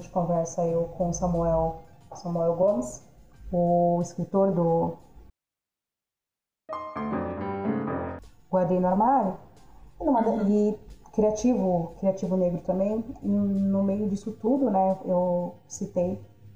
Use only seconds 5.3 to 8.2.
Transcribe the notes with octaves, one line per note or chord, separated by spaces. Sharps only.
D#5 C6
D2 C6
F2 F#3 D4
G2 G3
G#2 C#3 G#3 A3
F1 F2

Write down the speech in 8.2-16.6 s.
Guardei no Armário, e, numa, uhum. e criativo, criativo negro também. E no meio disso tudo, né, eu citei,